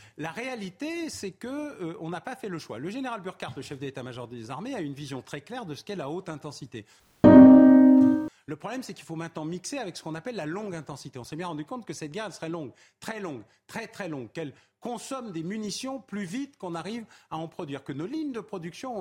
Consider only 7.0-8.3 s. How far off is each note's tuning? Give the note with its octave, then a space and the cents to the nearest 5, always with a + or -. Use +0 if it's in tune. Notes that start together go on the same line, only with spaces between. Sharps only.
C4 +0 D#4 +0 D5 +0